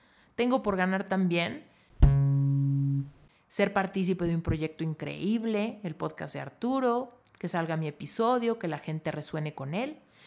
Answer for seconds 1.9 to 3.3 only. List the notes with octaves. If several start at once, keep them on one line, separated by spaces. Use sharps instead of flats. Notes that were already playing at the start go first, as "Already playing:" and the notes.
C#3